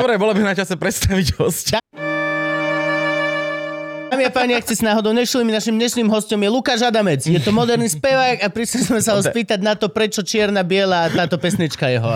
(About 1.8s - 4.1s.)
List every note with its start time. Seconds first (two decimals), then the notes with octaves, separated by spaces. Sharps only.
1.97 D#3 D5